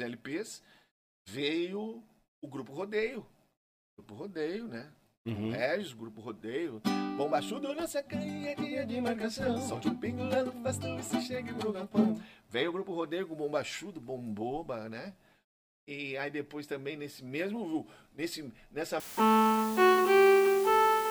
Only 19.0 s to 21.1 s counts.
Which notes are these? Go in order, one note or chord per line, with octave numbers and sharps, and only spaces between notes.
A3
F#4
G4
A4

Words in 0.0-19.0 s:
LPs, veio o grupo Rodeio. Grupo Rodeio, né? Uhum. Regis, grupo Rodeio. Bomba chudo nessa canha dia de marcação. Solte um pingo lá no bastão e se chegue pro galpão. Veio o grupo Rodeio com Bomba chudo, bomboba, né? E aí depois também nesse mesmo nesse nessa